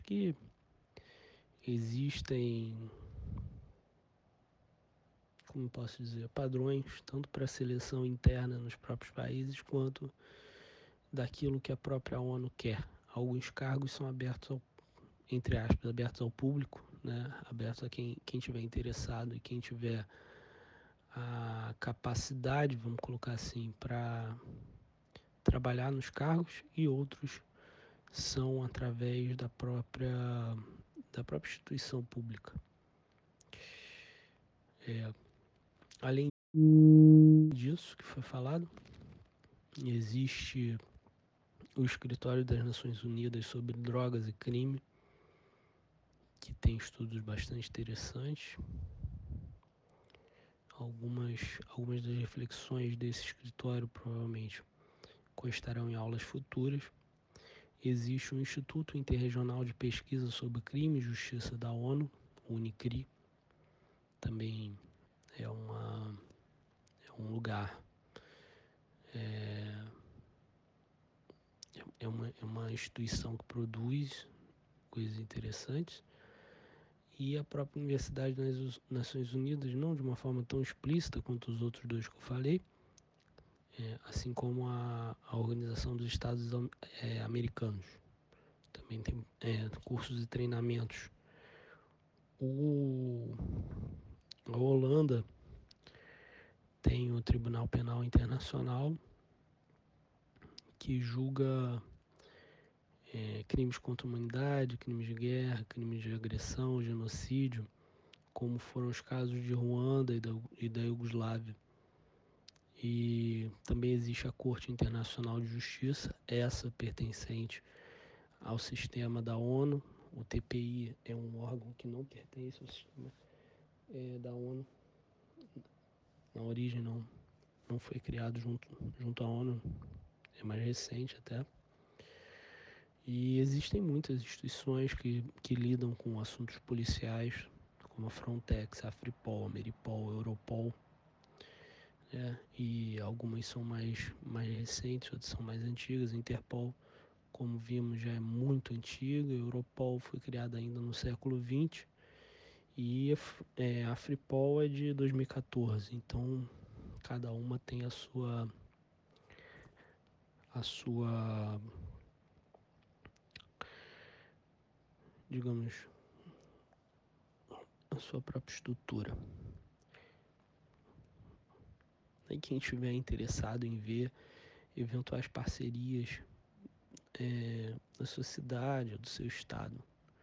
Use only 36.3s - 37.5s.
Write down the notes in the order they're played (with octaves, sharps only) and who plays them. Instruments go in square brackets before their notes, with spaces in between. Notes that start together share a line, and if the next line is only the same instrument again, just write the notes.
[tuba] D#3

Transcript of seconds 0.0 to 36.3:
que existem, como posso dizer, padrões, tanto para a seleção interna nos próprios países, quanto daquilo que a própria ONU quer. Alguns cargos são abertos ao, entre aspas, abertos ao público, né? abertos a quem, quem tiver interessado e quem tiver a capacidade, vamos colocar assim, para trabalhar nos cargos e outros são através da própria da própria instituição pública. É, além